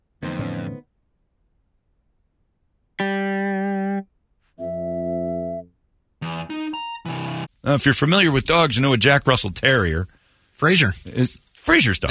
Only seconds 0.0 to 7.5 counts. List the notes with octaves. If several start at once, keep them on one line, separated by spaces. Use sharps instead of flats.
F2 D3 E3 A3 B3 D#4 C5
A2 C#4
G3
F2 E5
E2
D#4
A#5
C3 E3